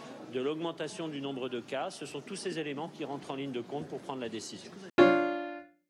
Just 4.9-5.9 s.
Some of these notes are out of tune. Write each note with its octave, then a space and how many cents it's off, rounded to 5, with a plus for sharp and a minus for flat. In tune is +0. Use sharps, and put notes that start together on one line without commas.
D4 +0 F4 -5 C#5 +0